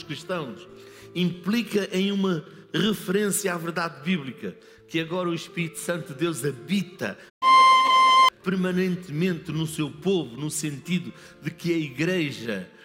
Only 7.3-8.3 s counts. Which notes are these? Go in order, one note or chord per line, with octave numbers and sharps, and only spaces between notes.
C6
C6